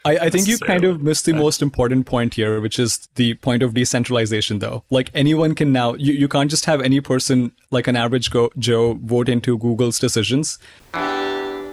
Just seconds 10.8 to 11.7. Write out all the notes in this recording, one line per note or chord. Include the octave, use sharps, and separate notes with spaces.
E2 E3 D4 G4